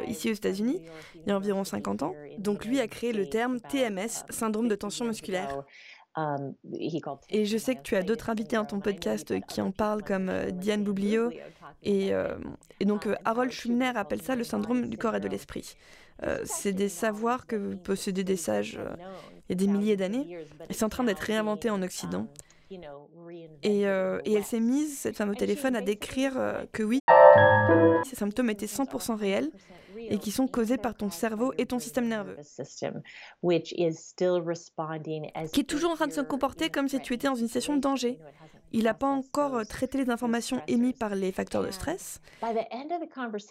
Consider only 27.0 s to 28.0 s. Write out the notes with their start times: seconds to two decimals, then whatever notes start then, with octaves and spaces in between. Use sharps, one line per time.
27.08 C5 D5 E5 G5 A5 A#5
27.35 G#2 G#6
27.69 E4 B4